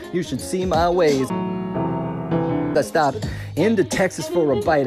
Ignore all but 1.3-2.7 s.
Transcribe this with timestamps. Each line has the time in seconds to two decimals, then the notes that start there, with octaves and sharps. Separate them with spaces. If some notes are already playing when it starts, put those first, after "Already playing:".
Already playing: B1 A2 E3 F#3 A3
1.74 E1 E2 C3 E3
2.30 E1 D2 C3 E3
2.49 D3